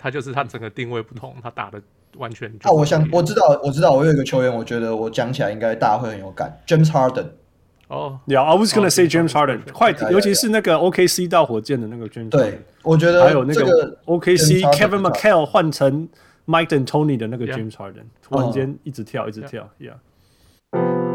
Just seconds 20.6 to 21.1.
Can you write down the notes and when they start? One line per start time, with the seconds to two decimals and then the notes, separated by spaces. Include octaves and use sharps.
20.73 C3 F3 B3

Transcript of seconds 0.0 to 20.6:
他就是他整个定位不同，他打的。完全啊！我想我知道，我知道，我有一个球员，我觉得我讲起来应该大家会很有感，James Harden。哦，Yeah，I was gonna say James Harden，快艇，尤其是那个 OKC 到火箭的那个 James。对，我觉得还有那个 OKC Kevin McHale 换成 Mike and Tony 的那个 James Harden，突然间一直跳，一直跳，Yeah。